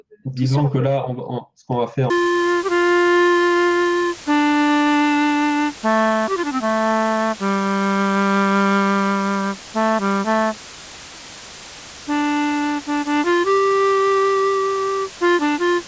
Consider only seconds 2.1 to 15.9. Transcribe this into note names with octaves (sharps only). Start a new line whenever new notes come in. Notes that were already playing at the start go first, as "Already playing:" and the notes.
Already playing: F4
G4
F4
D4
A3
G4
F4
D4
C4
A3
G3
A3
G3
A3
D4
D4
D4
F4
G4
F4
D4
F4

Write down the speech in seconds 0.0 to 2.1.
Disons que là, ce qu'on va faire,